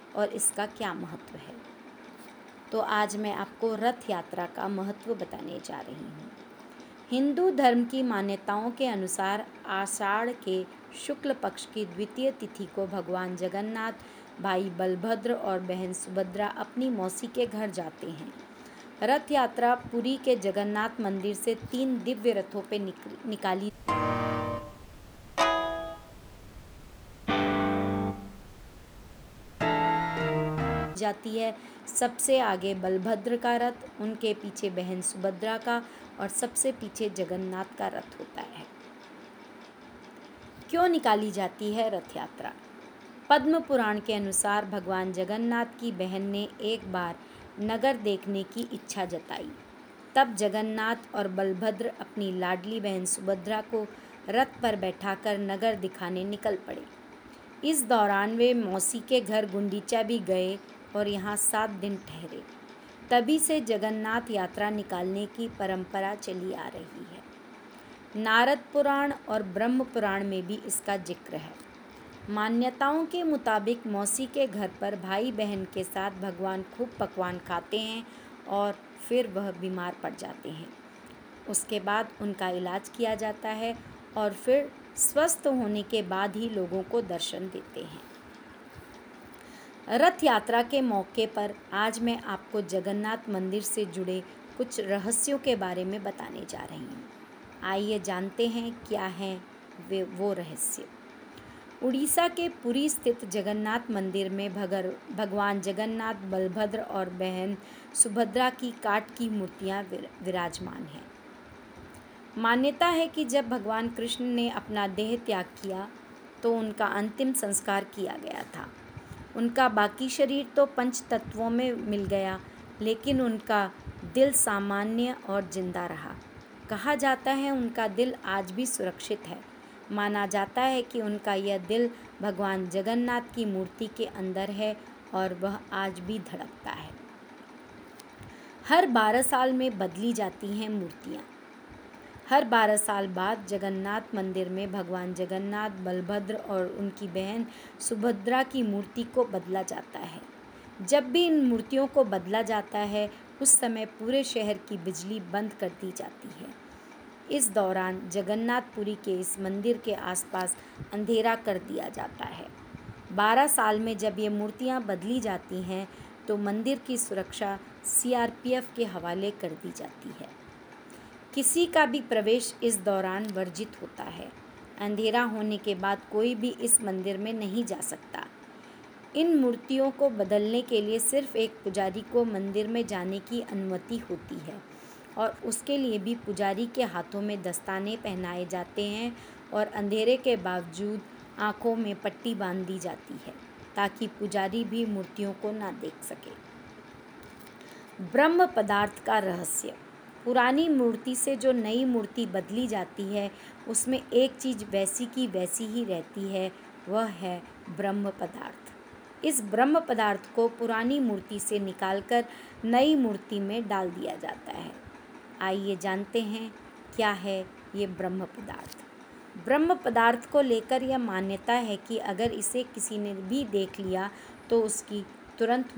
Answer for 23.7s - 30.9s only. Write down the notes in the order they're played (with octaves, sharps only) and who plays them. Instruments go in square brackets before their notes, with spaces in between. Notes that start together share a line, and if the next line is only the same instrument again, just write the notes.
[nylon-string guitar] G2 [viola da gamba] A#2 D#4 D5 [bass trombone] D#3 [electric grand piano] C6
[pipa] F#3 E4 G#4 B4
[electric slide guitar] G2 A3 D4 G4 B4 G5
[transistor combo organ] E3 F5 A#5 [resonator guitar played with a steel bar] G#3 E4 A4 [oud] D4
[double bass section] D#3 [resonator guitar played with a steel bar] E4 A#4
[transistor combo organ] D#2 E4 [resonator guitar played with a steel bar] C3 A#3